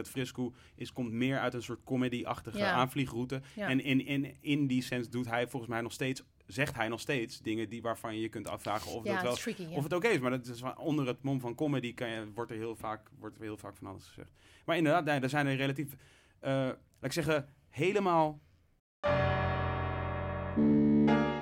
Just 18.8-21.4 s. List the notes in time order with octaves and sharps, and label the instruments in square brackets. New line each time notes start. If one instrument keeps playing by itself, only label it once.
[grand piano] F1 F#2 D5
[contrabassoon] D2
[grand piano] A#3 D4 G#4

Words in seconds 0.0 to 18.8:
dat Frisco is, komt meer uit een soort comedy-achtige Ja. aanvliegroute. Ja. En in, in, in die sens doet hij volgens mij nog steeds, zegt hij nog steeds dingen die, waarvan je je kunt afvragen of ja, dat wel tricky, ja. of het oké is, maar dat is onder het mom van comedy kan je, wordt, er heel vaak, wordt er heel vaak van alles gezegd. Maar inderdaad, nee, er zijn er relatief, eh, laat ik zeggen, helemaal